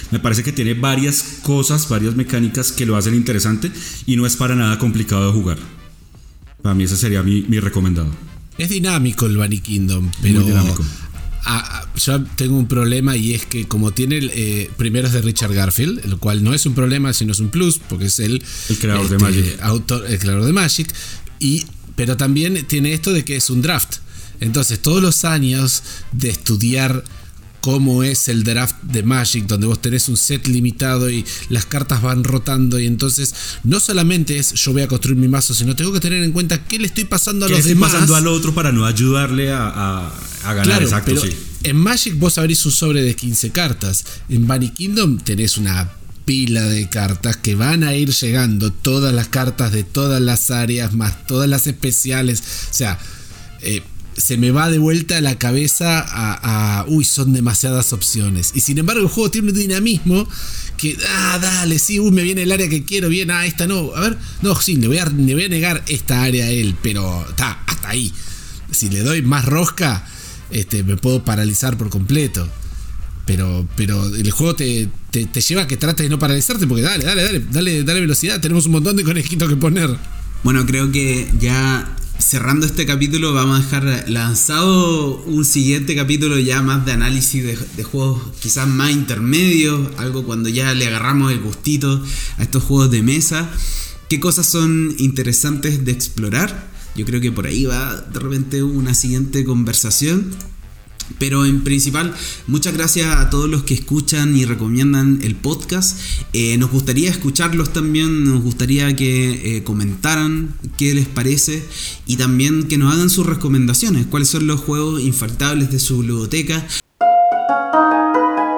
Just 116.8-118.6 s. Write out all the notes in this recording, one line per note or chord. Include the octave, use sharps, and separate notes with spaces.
F5
F#5
C#4
D#4
G#5
B4
G#5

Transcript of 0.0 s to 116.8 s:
Me parece que tiene varias cosas, varias mecánicas que lo hacen interesante y no es para nada complicado de jugar. Para mí ese sería mi, mi recomendado. Es dinámico el Bunny Kingdom, pero dinámico. a- a- yo tengo un problema y es que como tiene el, eh, primero es de Richard Garfield, lo cual no es un problema sino es un plus porque es el, El creador de Magic. autor, el creador de Magic y pero también tiene esto de que es un draft. Entonces todos los años de estudiar cómo es el draft de Magic, donde vos tenés un set limitado y las cartas van rotando y entonces no solamente es yo voy a construir mi mazo, sino tengo que tener en cuenta qué le estoy pasando a ¿Qué los estoy demás. pasando al otro para no ayudarle a, a- a ganar? Claro, Exacto, pero sí. en Magic vos abrís un sobre de 15 cartas. En Bunny Kingdom tenés una pila de cartas que van a ir llegando, todas las cartas de todas las áreas, más todas las especiales. O sea, eh, se me va de vuelta la cabeza a, uy, son demasiadas opciones. Y sin embargo, el juego tiene un dinamismo que, ah, dale, sí, uy, me viene el área que quiero, bien, ah, esta no. A ver, no, sí, le voy a, le voy a negar esta área a él, pero está, hasta ahí. Si le doy más rosca, este, me puedo paralizar por completo. Pero, pero el juego te, te, te lleva a que trates de no paralizarte, porque dale, dale, dale, dale, dale velocidad, tenemos un montón de conejitos que poner. Bueno, creo que ya cerrando este capítulo vamos a dejar lanzado un siguiente capítulo ya más de análisis de, juegos quizás más intermedios, algo cuando ya le agarramos el gustito a estos juegos de mesa. ¿Qué cosas son interesantes de explorar? Yo creo que por ahí va de repente una siguiente conversación. Pero en principal, muchas gracias a todos los que escuchan y recomiendan el podcast. Eh, nos gustaría escucharlos también, nos gustaría que eh, comentaran qué les parece y también que nos hagan sus recomendaciones, cuáles son los juegos infaltables de su biblioteca